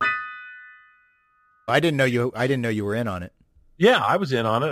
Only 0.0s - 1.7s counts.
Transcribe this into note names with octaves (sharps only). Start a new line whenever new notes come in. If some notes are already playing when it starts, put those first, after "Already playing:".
D#6 F#6 A6 B6 D#7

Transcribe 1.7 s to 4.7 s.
I didn't know you. I didn't know you were in on it. Yeah, I was in on it.